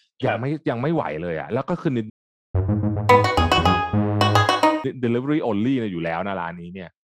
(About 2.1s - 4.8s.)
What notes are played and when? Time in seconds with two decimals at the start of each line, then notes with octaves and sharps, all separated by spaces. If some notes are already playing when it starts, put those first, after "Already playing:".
2.54 F#2
2.68 G#2
2.83 G#2
2.96 G#2
3.09 G#2 B3
3.24 F#4
3.37 E2 G#4
3.52 F#4
3.57 E2
3.65 F#2 G#4
3.93 G#2
4.21 F#4
4.35 G#4
4.49 F#4
4.63 D#4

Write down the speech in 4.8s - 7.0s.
delivery only เนี่ยอยู่แล้วนะร้านนี้เนี่ย